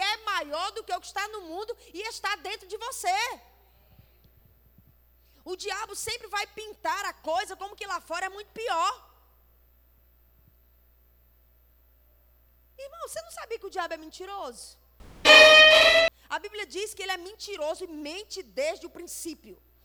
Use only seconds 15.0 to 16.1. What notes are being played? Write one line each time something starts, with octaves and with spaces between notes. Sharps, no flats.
D#5
E5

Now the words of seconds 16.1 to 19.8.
A Bíblia diz que ele é mentiroso e mente desde o princípio.